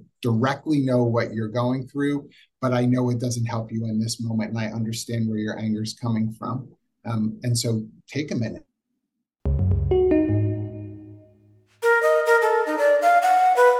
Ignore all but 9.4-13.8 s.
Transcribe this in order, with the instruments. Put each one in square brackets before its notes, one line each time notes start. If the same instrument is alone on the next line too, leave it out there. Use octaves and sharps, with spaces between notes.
[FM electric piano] C#2
F#2
C#2
F#4
D#4
G#2
[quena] A#4
D#5
A#4
A4
D#4
D5
F5
F#5
B4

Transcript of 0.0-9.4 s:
directly know what you're going through, but I know it doesn't help you in this moment, and I understand where your anger is coming from. Um, and so take a minute.